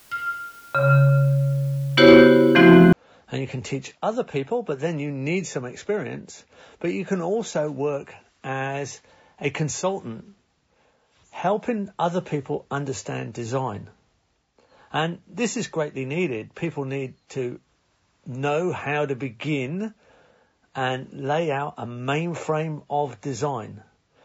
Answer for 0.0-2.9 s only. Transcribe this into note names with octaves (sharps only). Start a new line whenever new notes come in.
F6
C#3
B3 E4 F#4 G4 C5 C#5
E3 F3 A3 C4 E4 F#4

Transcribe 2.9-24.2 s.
and you can teach other people, but then you need some experience. But you can also work as a consultant helping other people understand design. And this is greatly needed. People need to know how to begin and lay out a mainframe of design.